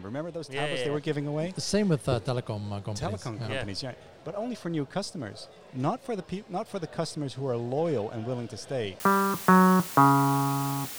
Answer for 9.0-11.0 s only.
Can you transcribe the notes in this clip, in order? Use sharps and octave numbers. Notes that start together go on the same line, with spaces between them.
G3
F#3
C#3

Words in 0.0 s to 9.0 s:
Remember those Yeah, tablets yeah, they were giving away? The same with uh, telecom uh, companies. Telecom Yeah. companies, yeah. But only for new customers, not for the peop- not for the customers who are loyal and willing to stay.